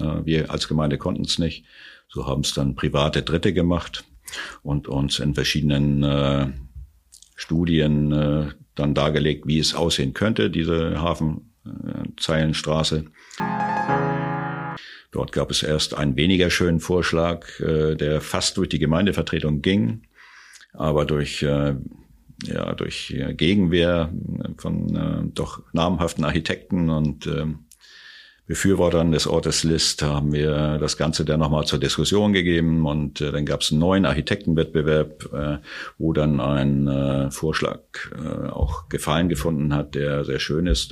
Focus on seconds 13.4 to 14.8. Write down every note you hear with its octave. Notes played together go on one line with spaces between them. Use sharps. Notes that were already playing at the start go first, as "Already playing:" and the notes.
Already playing: E2 C3 F3 G#3 G#5 A5
G#5
A5
G#5
E2 C#3 E3